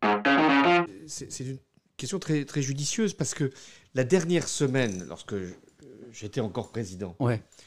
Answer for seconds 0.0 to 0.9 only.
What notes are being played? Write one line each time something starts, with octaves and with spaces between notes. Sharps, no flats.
G#2
C#3
D#3
C#3
F3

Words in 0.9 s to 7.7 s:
c'est une question très, très judicieuse parce que la dernière semaine, lorsque j'étais encore président, ouais.